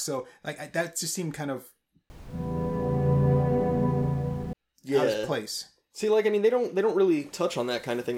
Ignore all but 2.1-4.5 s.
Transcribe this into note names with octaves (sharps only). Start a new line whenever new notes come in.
E2 C#3 G3 B3